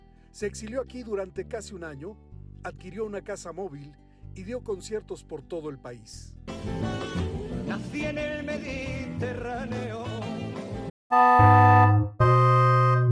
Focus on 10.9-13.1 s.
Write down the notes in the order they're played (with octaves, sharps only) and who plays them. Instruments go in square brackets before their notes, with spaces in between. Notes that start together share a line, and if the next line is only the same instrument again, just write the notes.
[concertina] B3 A5
[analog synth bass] G#2
[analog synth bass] B2 [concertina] C5 D#5